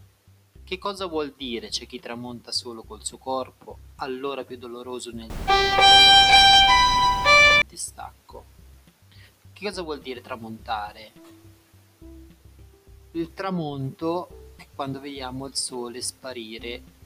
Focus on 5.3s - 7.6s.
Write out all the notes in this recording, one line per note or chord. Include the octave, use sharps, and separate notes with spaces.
G4
G5
G5
B5
D5